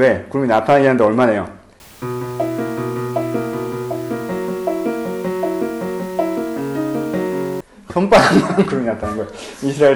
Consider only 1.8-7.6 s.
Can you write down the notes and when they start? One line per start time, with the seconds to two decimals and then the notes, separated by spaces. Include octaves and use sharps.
2.02 B2
2.21 B2
2.40 E4
2.58 A#3
2.77 B2
2.96 B2
3.16 E4
3.34 A#3
3.53 B2
3.72 B2
3.91 E4
4.11 A#3
4.29 F#3
4.48 F#3
4.67 E4
4.85 A#3
5.05 F#3
5.24 F#3
5.43 E4
5.61 A#3
5.81 F#3
6.00 F#3
6.19 E4
6.37 A#3
6.56 C#3
6.75 D#4
6.95 A#3
7.14 F#3
7.32 C#3